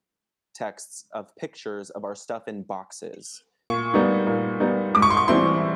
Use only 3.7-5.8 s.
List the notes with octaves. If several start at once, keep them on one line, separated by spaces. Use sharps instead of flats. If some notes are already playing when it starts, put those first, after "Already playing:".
Already playing: A#2 C#6
G3 B3 D#4
A#2
G3 B3 D#4
G#2 D6
C#6
C6
C#6
E3 G3 C4 E4 C6